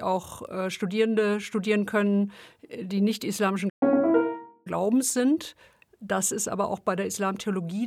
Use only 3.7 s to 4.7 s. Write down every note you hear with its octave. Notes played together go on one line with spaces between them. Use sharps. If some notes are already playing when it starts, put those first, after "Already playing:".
C#4
C#4
E4
A#4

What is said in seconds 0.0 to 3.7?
auch äh, Studierende studieren können, die nicht islamischen